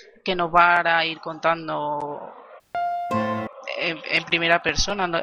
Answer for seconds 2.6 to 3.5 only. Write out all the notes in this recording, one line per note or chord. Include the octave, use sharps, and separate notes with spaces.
F5
A2 A3 C5